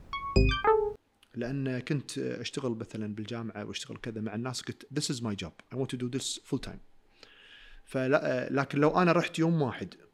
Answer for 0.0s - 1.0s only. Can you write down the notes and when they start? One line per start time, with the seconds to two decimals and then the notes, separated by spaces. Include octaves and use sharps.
0.13 C#6
0.36 G#1 C3 D#7
0.49 D6 G6
0.64 G#4 A4